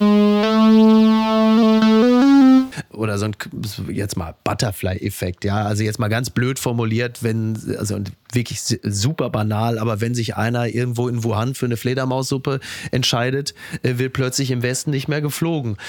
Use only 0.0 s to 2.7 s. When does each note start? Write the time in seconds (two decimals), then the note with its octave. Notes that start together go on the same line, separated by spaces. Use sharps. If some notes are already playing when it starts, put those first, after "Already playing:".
Already playing: G#3
0.43 A3
1.57 A#3
1.62 A3
1.82 A3
2.02 B3
2.22 C#4
2.41 C4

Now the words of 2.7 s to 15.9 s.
oder so ein, jetzt mal Butterfly-Effekt, ja, also jetzt mal ganz blöd formuliert formuliert, wenn, also wirklich super banal, aber wenn sich einer irgendwo in Wuhan für eine Fledermaussuppe entscheidet, äh, wird plötzlich im Westen nicht mehr geflogen.